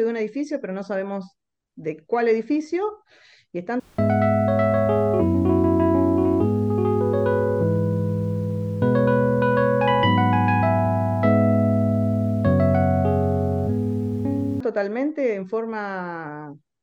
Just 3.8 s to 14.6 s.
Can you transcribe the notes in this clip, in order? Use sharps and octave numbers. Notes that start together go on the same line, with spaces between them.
G#2 G#3 B3 E5
F#5
E5
C#5
E5
C#5
G#4
F#4
F#2 F#3 B3 E4
C#4
F#4
E4
E4
E4
C#4
F#4
E4
G#2 G#3 B3 G#4
G#4
F#4
G#4
B4
C#5
B4
G#2 E3 G#3
B2 G#3 B3 B4
C#5
B4
B4
C#5
G#5
B5
G#2 F#3 B3 B5
F#5
G#5
G#5
E5
G#2 G#3 B3 E5
F#2 C#3 F#3 B3 C#5
E5
F#5
G#4
G#2 G#3 B3
C#4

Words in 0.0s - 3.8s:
de un edificio, pero no sabemos de cuál edificio, y están